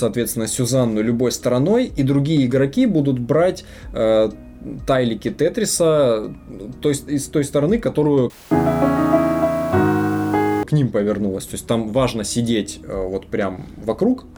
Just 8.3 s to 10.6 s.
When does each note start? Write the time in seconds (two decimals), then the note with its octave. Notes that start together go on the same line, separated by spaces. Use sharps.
8.51 E2 C#3 E3 G#4
8.66 E4
8.82 C#4
8.97 D#4
9.13 E4
9.42 E4
9.72 G#2 D#3 F#4
10.34 G#4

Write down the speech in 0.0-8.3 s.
соответственно, Сюзанну любой стороной, и другие игроки будут брать э, тайлики Тетриса, то есть из той стороны, которую